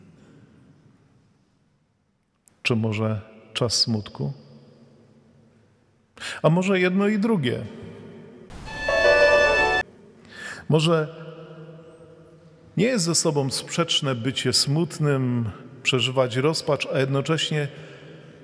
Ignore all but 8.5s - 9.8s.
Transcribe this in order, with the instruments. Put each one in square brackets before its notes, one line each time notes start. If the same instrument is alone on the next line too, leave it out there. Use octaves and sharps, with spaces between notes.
[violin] A5
[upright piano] C#5 E5
B4 D5
B4 D5
B4 D5
A4 C#5
F#4 A4